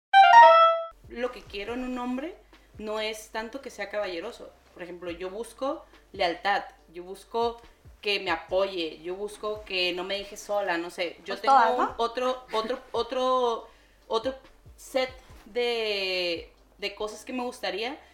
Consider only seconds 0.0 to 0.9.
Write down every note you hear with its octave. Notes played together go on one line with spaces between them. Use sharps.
G5
F5
A#5
E5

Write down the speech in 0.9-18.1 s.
lo que quiero en un hombre no es tanto que sea caballeroso. Por ejemplo, yo busco lealtad, yo busco que me apoye, yo busco que no me deje sola, no sé. Yo Pues tengo todas, un- ¿no? otro, otro, otro, otro set de, de cosas que me gustaría